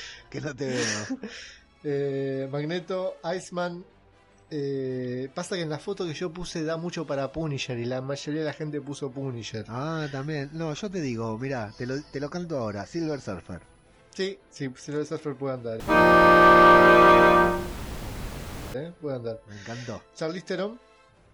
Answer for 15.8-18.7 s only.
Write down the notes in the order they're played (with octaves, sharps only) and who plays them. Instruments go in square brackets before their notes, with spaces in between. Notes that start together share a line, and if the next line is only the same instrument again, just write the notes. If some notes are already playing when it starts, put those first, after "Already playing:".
[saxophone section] F3 G3 A#3 D#4